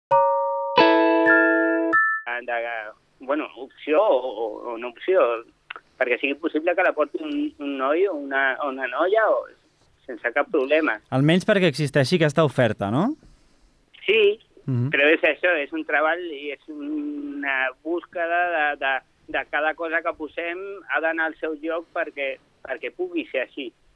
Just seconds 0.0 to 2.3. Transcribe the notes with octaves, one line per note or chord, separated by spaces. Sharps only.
C#5 A#5 D6
E4 A4 B4
F6 G#6 A6
E6 A6